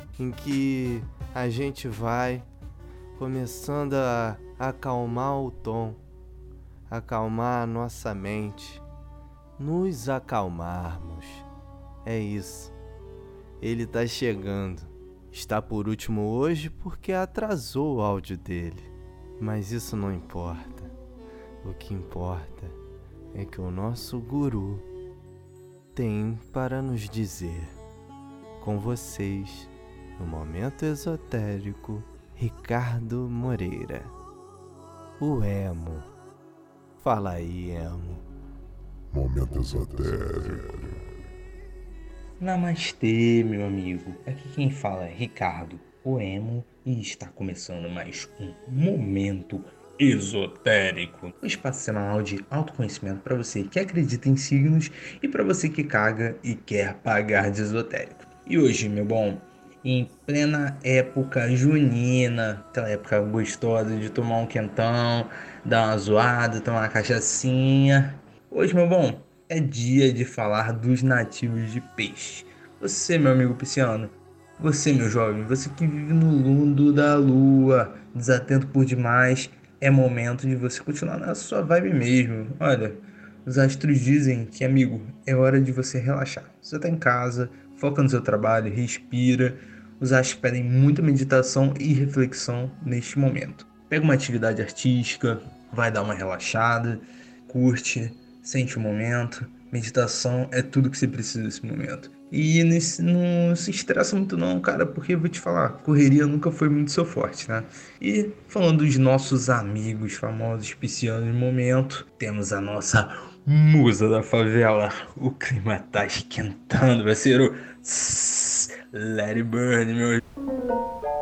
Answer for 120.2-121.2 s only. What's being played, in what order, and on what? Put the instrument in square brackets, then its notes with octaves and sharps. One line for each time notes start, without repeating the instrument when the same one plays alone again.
[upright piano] C#4
C4
B3
[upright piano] A#3 [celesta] C5 F5 A#5
[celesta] A4 D5 F#5 A5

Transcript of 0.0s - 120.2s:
em que a gente vai começando a acalmar o tom, acalmar a nossa mente nos acalmarmos. É isso. Ele tá chegando. Está por último hoje porque atrasou o áudio dele. Mas isso não importa. O que importa é que o nosso guru tem para nos dizer. Com vocês, no momento esotérico, Ricardo Moreira. O emo. Fala aí, emo. Momento esotérico. Namastê, meu amigo. Aqui quem fala é Ricardo, o emo, e está começando mais um Momento Esotérico. Um espaço semanal de autoconhecimento para você que acredita em signos e para você que caga e quer pagar de esotérico. E hoje, meu bom, em plena época junina, aquela época gostosa de tomar um quentão, dar uma zoada, tomar uma cachaçinha, Hoje, meu bom, é dia de falar dos nativos de peixe. Você, meu amigo pisciano, você, meu jovem, você que vive no mundo da lua, desatento por demais, é momento de você continuar na sua vibe mesmo. Olha, os astros dizem que, amigo, é hora de você relaxar. Você tá em casa, foca no seu trabalho, respira. Os astros pedem muita meditação e reflexão neste momento. Pega uma atividade artística, vai dar uma relaxada, curte, sente o momento. Meditação é tudo que você precisa nesse momento. E nesse, não se estressa muito não, cara, porque eu vou te falar, correria nunca foi muito seu forte, né? E falando dos nossos amigos famosos piscianos no momento, temos a nossa musa da favela. O clima tá esquentando, vai ser it burn, meu